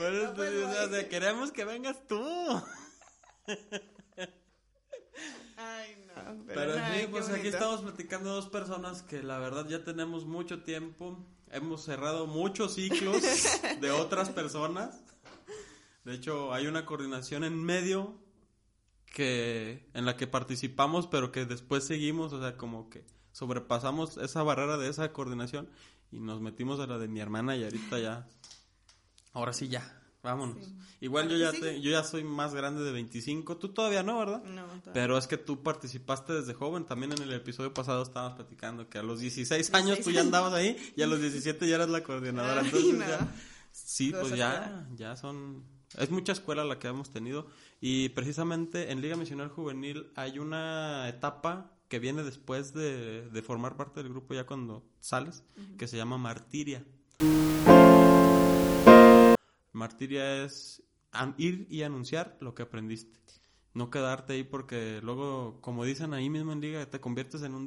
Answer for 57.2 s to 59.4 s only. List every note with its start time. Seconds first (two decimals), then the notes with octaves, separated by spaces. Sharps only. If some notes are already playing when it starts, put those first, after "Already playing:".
Already playing: D#3 D#4
57.66 F3 A3 C#4 F4 C5
58.87 A#3 F4 C5 D#5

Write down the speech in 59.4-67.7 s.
Martiria es ir y anunciar lo que aprendiste. No quedarte ahí porque luego, como dicen ahí mismo en liga, te conviertes en un